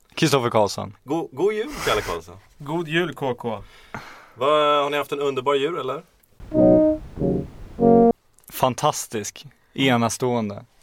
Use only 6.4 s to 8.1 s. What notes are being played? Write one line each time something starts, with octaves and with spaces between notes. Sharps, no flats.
C#2 B2 F#3 D#4
D#2 C#3 F#3
C#3 F#3 A#3